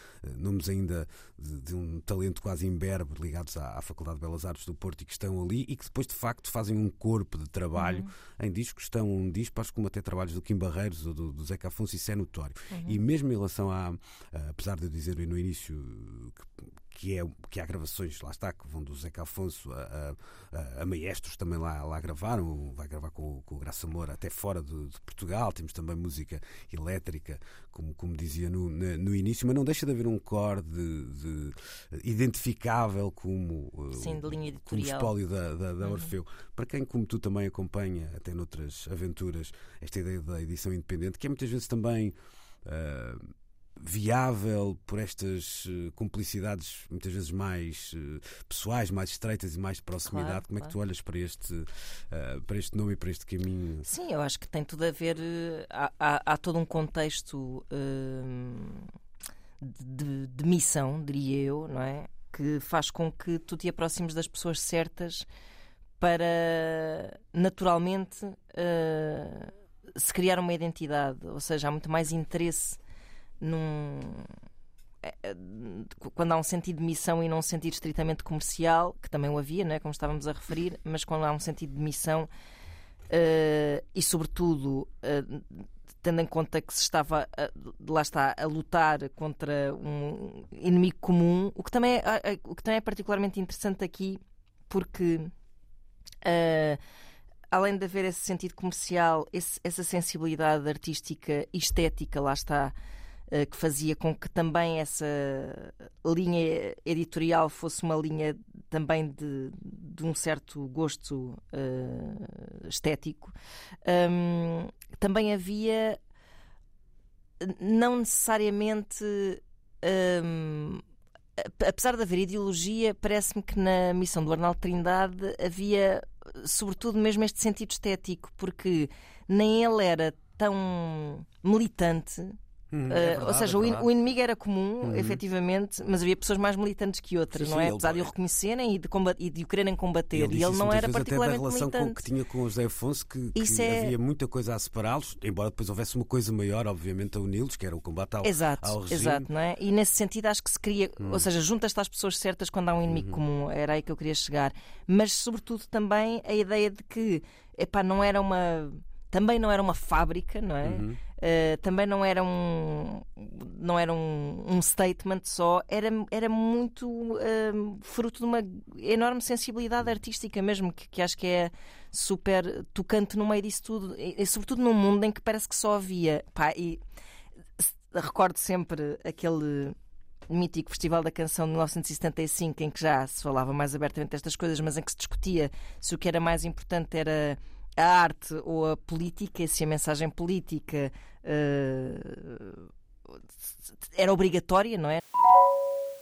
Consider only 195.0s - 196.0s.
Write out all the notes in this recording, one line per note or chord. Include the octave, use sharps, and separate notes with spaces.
B5
A#5
F#5
B5
C#5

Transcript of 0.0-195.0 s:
uh, nomes ainda de, de, um talento quase imberbe ligados à, à, Faculdade de Belas Artes do Porto e que estão ali e que depois de facto fazem um corpo de trabalho uhum. em discos, estão um disparos como até trabalhos do Kim Barreiros ou do, do Zeca Afonso, isso é notório. Uhum. E mesmo em relação a, apesar de eu dizer no início que, que, é, que há gravações, lá está, que vão do Zeca Afonso a, a, a maestros também lá, lá gravaram, vai gravar com, com o Graça Moura até fora de, de, Portugal, temos também música elétrica, como, como dizia no, no início, mas não deixa de haver um core de, de identificável como, eh, Sim, de linha como espólio da, da, da uhum. Orfeu. Para quem, como tu, também acompanha, até noutras aventuras, esta ideia da edição independente, que é muitas vezes também. Uh, viável por estas uh, cumplicidades muitas vezes mais uh, pessoais, mais estreitas e mais de proximidade. Claro, Como claro. é que tu olhas para este, uh, para este nome e para este caminho? Sim, eu acho que tem tudo a ver. Há, há, há todo um contexto de, de, missão, diria eu, não é? Que faz com que tu te aproximes das pessoas certas para naturalmente se criar uma identidade, ou seja, há muito mais interesse num é, é, quando há um sentido de missão e não um sentido estritamente comercial, que também o havia, né, como estávamos a referir, mas quando há um sentido de missão uh, e, sobretudo, uh, tendo em conta que se estava, lá está, a lutar contra um inimigo comum, o que também é, o que também é particularmente interessante aqui, porque além de haver esse sentido comercial, esse, essa sensibilidade artística e estética, lá está eh, que fazia com que também essa linha editorial fosse uma linha também de, de um certo gosto uh, estético. Um, também havia, não necessariamente. Um, apesar de haver ideologia, parece-me que na missão do Arnaldo Trindade havia, sobretudo, mesmo este sentido estético, porque nem ele era tão militante Hum, é verdade, ou seja, é o, inimigo era comum, uhum. efetivamente, mas havia pessoas mais militantes que outras, sim, não é? Sim, Apesar de o reconhecerem e de, e de o quererem combater. Ele e ele não era particularmente até da relação militante. Com, que tinha com o José Afonso, que, que é... havia muita coisa a separá-los, embora depois houvesse uma coisa maior, obviamente, a uni-los, que era o combate ao, exato, ao regime. Exato, não é? E nesse sentido acho que se cria, hum. ou seja, juntas-te às pessoas certas quando há um inimigo uhum. comum, era aí que eu queria chegar. Mas, sobretudo, também a ideia de que, epá, não era uma também não era uma fábrica, não é? Uhum. Uh, também não era um não era um, um statement só, era, era muito uh, fruto de uma enorme sensibilidade artística mesmo, que, que acho que é super tocante no meio disso tudo, e, e sobretudo num mundo em que parece que só havia. Pá, e recordo sempre aquele mítico Festival da Canção de 1975, em que já se falava mais abertamente destas coisas, mas em que se discutia se o que era mais importante era a arte ou a política, se a mensagem política uh, era obrigatória, não é?